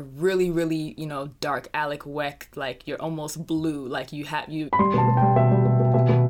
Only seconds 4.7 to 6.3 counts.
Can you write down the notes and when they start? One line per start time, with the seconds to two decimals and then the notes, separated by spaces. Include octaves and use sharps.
4.73 B5
4.79 G3 C6
4.94 B2 A5
5.08 B2
5.17 G3 G5
5.36 B2 E5
5.51 G3
5.65 B2
5.80 B2
5.94 B2 E5
6.09 B2